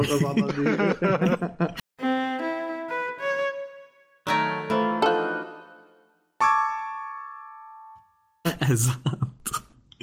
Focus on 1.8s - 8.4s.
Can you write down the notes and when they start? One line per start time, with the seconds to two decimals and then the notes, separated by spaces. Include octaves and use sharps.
2.00 C4
2.42 E4
2.89 B4
3.20 C#5
4.27 D#3 F#3 A3 A#4 C#5 A5
4.70 E3 A3 F4 C5
5.02 F3 D4 D#4 F#4 A4 F#5 F6 F#6
6.40 A5 C#6 D6 E6 G#6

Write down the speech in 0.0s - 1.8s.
cosa da dire.